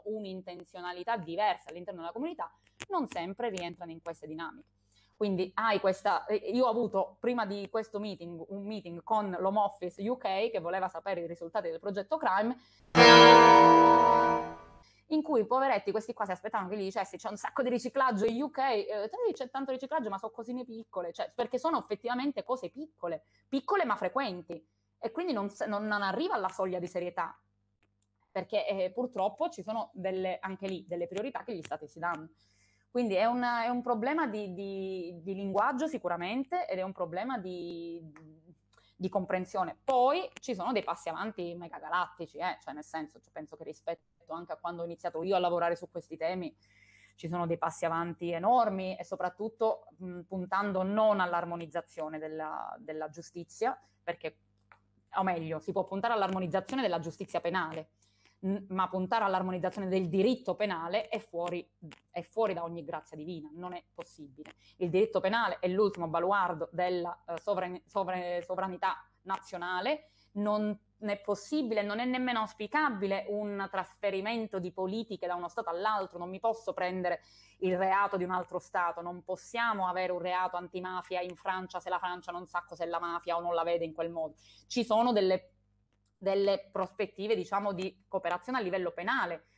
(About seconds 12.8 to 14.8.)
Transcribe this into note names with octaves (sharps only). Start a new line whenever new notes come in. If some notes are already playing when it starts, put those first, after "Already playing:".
E2 A#3 B3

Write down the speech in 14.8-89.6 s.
in cui poveretti, questi qua si aspettavano che gli dicessi c'è un sacco di riciclaggio in UK, eh, c'è tanto riciclaggio ma sono cosine piccole, cioè, perché sono effettivamente cose piccole, piccole ma frequenti e quindi non, non, non arriva alla soglia di serietà perché eh, purtroppo ci sono delle, anche lì delle priorità che gli stati si danno. Quindi è, una, è un problema di, di, di, linguaggio sicuramente ed è un problema di, di, comprensione. Poi ci sono dei passi avanti megagalattici, eh? cioè nel senso, cioè penso che rispetto anche a quando ho iniziato io a lavorare su questi temi, ci sono dei passi avanti enormi e soprattutto mh, puntando non all'armonizzazione della, della giustizia, perché, o meglio, si può puntare all'armonizzazione della giustizia penale, ma puntare all'armonizzazione del diritto penale è fuori, è fuori, da ogni grazia divina, non è possibile. Il diritto penale è l'ultimo baluardo della uh, sovran- sovran- sovranità nazionale, non è possibile, non è nemmeno auspicabile un trasferimento di politiche da uno Stato all'altro, non mi posso prendere il reato di un altro Stato, non possiamo avere un reato antimafia in Francia se la Francia non sa cos'è la mafia o non la vede in quel modo. Ci sono delle delle prospettive, diciamo, di cooperazione a livello penale.